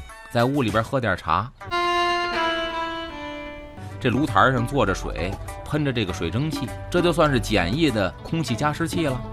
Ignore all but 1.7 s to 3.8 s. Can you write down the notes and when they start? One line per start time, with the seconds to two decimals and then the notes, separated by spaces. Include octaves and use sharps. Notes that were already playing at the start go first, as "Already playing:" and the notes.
Already playing: F4
2.33 E4
2.71 E4
3.11 D4